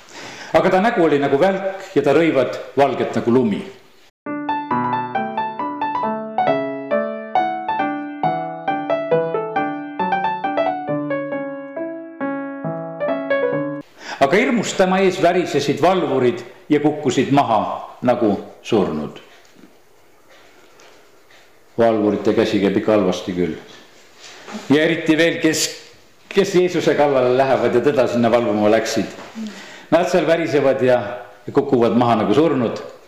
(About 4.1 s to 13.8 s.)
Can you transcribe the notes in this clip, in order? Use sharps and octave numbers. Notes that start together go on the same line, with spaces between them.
D4
A5
B2 B5
B5
A5
A3 G5
A5
D4 B5
A5
B5
A3 A5
F#5
C#3 E5
A3 D5
E4 F#5
A5
D4 G5
E3 F#5
D4 G5
E5
E3 B4
A4
D4 G5
F#3 A5
G5
A5
D4 G5
E5
F#5
D3 D5
C#5
C#4 C#5
E4
C#4
E3
D5
C#4 E5
C#5
B4
D3 C#5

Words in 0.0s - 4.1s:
aga ta nägu oli nagu välk ja ta rõivad valget nagu lumi.